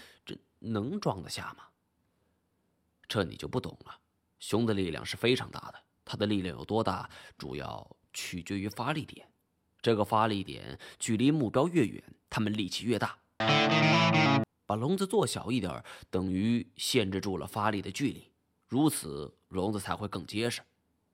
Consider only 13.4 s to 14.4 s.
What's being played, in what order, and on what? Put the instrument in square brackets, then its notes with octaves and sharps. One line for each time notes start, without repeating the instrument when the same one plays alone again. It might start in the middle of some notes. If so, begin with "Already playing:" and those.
Already playing: [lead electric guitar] A2
[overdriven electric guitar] D3
D#3
D#3
E3
D#3
C#3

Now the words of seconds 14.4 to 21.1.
把笼子做小一点，等于限制住了发力的距离，如此笼子才会更结实。